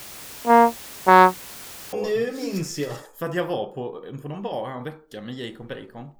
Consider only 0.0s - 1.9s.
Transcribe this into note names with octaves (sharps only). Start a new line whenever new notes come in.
A#3
F#3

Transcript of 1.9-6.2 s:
Nu minns jag! För att jag var på, på någon bar här en vecka med Jacob Bacon.